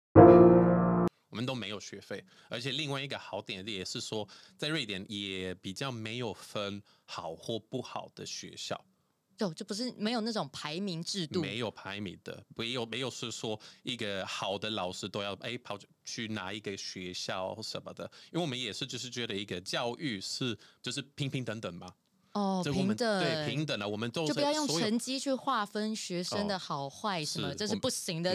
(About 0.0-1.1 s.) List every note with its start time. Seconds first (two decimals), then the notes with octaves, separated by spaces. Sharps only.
0.15 A#1 A#2 F3 A#3 E4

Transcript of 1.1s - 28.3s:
我们都没有学费。而且另外一个好点的也是说，在瑞典也比较没有分好或不好的学校，就就不是没有那种排名制度，没有排名的，没有没有是说一个好的老师都要哎跑去拿一个学校什么的，因为我们也是就是觉得一个教育是就是平平等等嘛，哦，平等对平等的，我们都就不要用成绩去划分学生的好坏什么，这是是不行的。